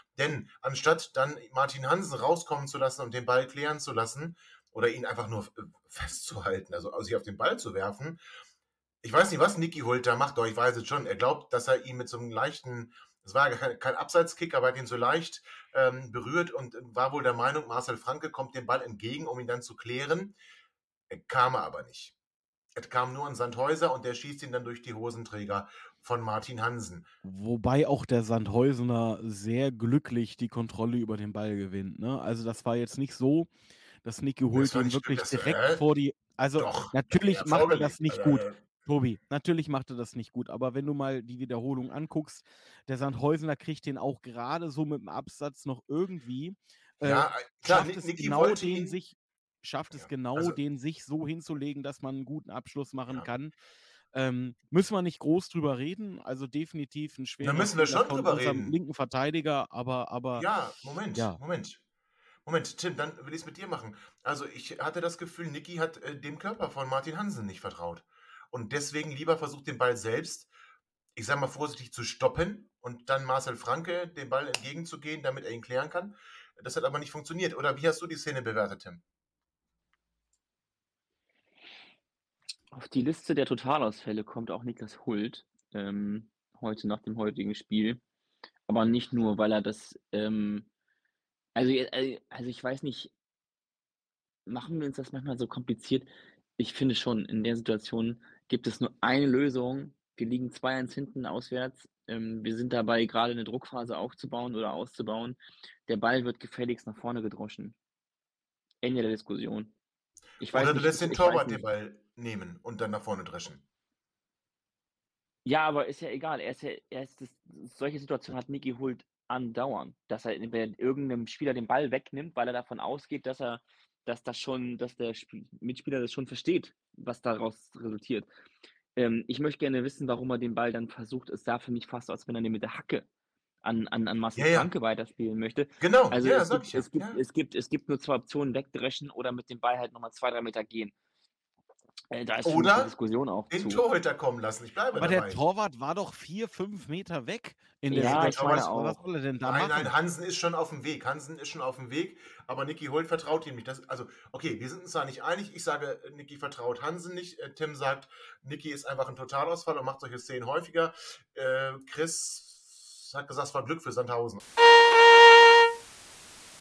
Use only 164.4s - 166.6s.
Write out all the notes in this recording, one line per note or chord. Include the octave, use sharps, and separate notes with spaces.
A#4
A#4